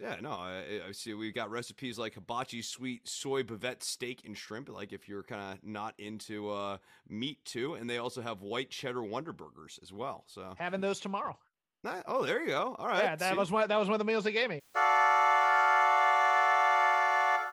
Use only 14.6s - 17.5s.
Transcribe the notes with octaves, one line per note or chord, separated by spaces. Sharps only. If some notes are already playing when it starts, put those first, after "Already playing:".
F#4 A4 D5 F5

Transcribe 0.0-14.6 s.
Yeah, no, I, I, see we've got recipes like hibachi sweet soy bavette steak and shrimp, like if you're kind of not into uh, meat too. And they also have white cheddar Wonder Burgers as well. So having those tomorrow. Oh, there you go. All right. Yeah, that see. was one that was one of the meals they gave me.